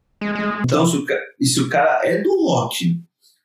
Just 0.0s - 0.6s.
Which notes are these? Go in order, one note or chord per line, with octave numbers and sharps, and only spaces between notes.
G#3
G#3